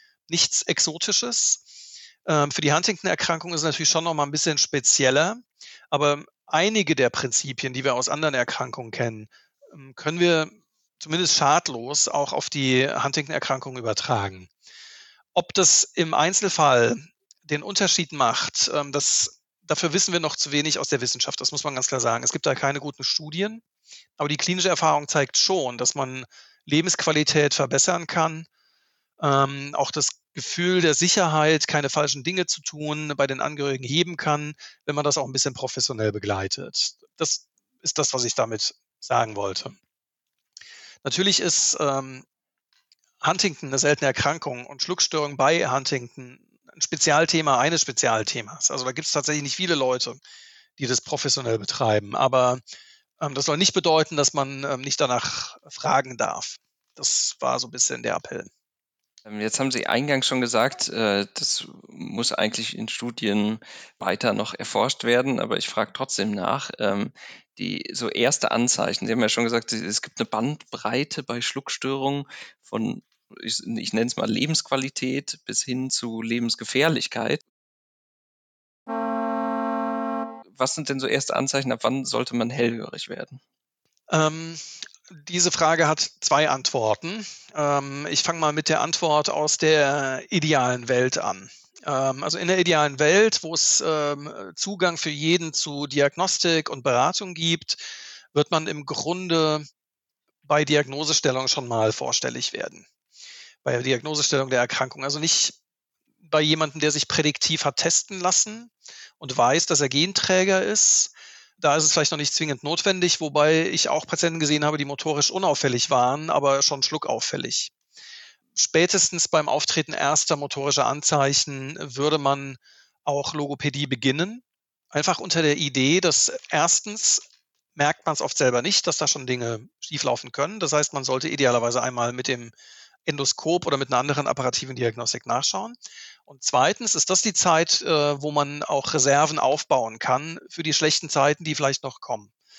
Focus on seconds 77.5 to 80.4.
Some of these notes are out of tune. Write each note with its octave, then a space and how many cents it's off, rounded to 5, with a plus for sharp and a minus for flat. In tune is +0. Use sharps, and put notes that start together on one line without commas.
A3 +45 C4 +40